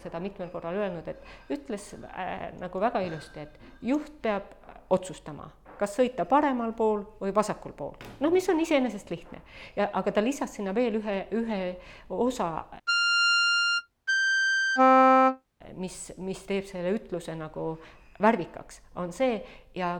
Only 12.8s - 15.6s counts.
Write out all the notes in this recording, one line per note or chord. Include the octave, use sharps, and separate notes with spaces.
F6
G6
C4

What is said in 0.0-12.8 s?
seda mitmel korral öelnud, et ütles äh, nagu väga ilusti, et juht peab otsustama kas sõita paremal pool või vasakul pool. noh, mis on iseenesest lihtne. Ja, aga ta lisas sinna veel ühe, ühe osa,